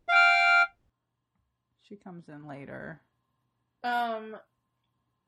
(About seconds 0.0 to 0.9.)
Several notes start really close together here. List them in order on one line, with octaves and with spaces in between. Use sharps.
F5 G5 F6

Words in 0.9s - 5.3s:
She comes in later. Um.